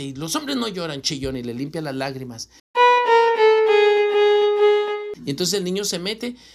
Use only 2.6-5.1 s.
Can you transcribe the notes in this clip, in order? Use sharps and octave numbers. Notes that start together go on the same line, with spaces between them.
B4
A#4
A4
G#4
G#4
G#4